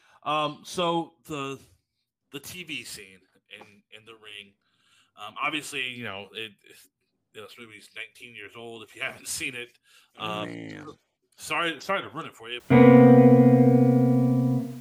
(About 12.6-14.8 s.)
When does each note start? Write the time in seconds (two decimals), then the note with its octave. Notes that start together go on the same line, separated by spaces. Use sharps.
12.70 C3 A#3 B3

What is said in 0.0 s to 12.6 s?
um, so the the TV scene in in the ring, um, obviously, you know, it, it- you know, this movie's 19 years old. If you haven't seen it, um, Man. sorry, sorry to ruin it for you,